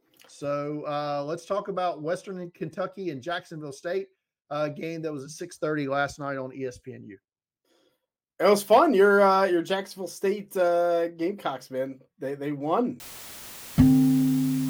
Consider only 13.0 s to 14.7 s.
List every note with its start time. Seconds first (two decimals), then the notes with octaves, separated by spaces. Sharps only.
13.78 D3 C4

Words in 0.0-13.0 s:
So uh, let's talk about Western Kentucky and Jacksonville State, uh, game that was at 6:30 last night on ESPNU. It was fun. Your uh, your Jacksonville State uh, Gamecocks, man. They they won.